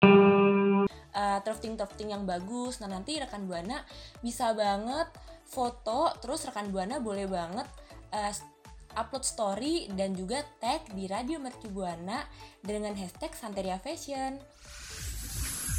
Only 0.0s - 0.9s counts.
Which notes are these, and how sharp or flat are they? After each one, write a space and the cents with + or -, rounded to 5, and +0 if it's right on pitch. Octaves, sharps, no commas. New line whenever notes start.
G3 +25